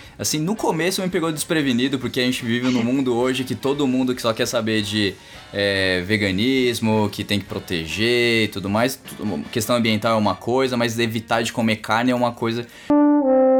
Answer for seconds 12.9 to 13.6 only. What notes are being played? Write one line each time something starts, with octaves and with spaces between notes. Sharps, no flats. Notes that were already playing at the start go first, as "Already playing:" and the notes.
Already playing: D4
C4